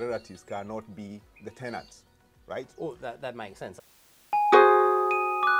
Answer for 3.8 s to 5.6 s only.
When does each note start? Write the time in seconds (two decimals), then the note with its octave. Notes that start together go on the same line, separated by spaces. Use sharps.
4.33 G#5
4.52 F#4 G#4 C5 D#6
5.11 D#7
5.43 D6 F#6